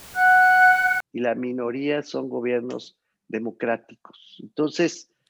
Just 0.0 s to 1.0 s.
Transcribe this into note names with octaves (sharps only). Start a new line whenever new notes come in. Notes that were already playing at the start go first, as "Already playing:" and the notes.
F#5 F#6